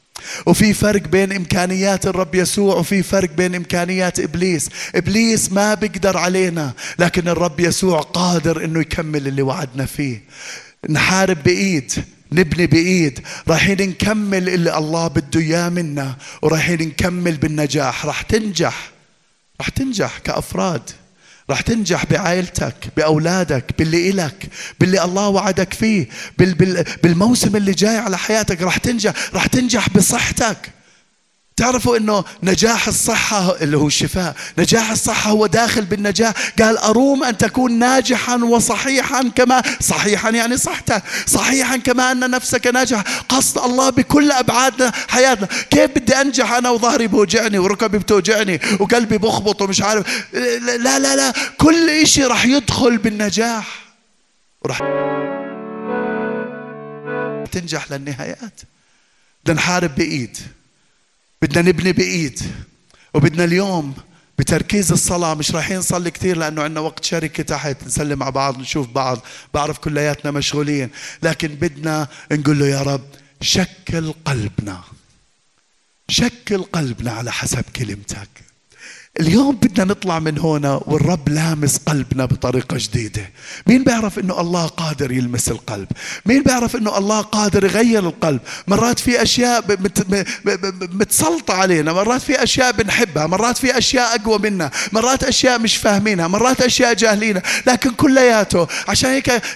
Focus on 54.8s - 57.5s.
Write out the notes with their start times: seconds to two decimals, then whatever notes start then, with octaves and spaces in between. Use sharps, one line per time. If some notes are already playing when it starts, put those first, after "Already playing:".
Already playing: D3 G3 C#4 C#5
55.29 D3 F#3 A3
55.88 B3 B4
56.47 D3 A3
57.06 B3 B4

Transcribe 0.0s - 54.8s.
وفي فرق بين إمكانيات الرب يسوع وفي فرق بين إمكانيات إبليس. إبليس ما بيقدر علينا لكن الرب يسوع قادر إنه يكمل اللي وعدنا فيه. نحارب بإيد نبني بإيد. رايحين نكمل اللي الله بده إياه منا ورايحين نكمل بالنجاح. راح تنجح راح تنجح كأفراد. راح تنجح بعائلتك بأولادك باللي إلك باللي الله وعدك فيه بالموسم اللي جاي على حياتك راح تنجح راح تنجح بصحتك. تعرفوا إنه نجاح الصحة اللي هو الشفاء نجاح الصحة هو داخل بالنجاح. قال أروم أن تكون ناجحا وصحيحا كما صحيحا يعني صحتك صحيحا كما أن نفسك ناجح قصد الله بكل أبعاد حياتنا. كيف بدي أنجح أنا وظهري بوجعني وركبي بتوجعني وقلبي بخبط ومش عارف. لا لا لا كل إشي راح يدخل بالنجاح وراح